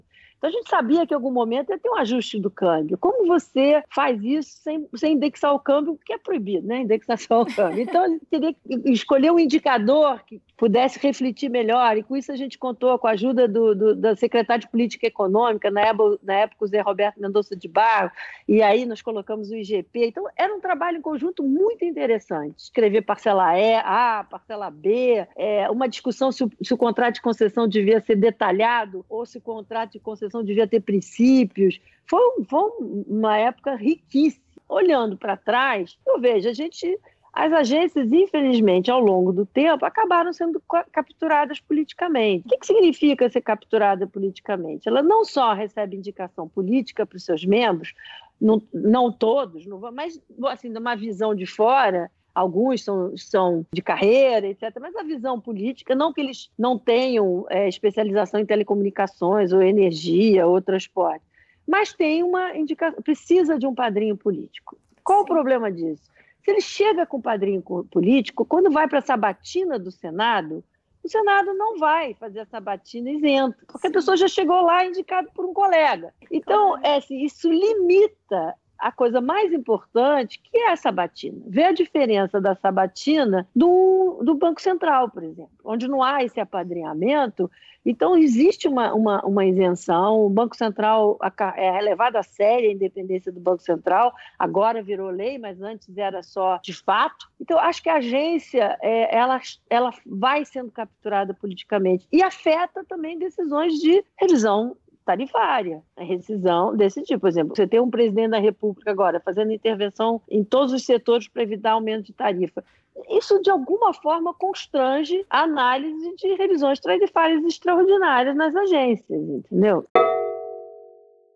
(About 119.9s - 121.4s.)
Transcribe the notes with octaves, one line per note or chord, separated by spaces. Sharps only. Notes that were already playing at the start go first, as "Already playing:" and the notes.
F#4 G#4 A#4 E5 F#5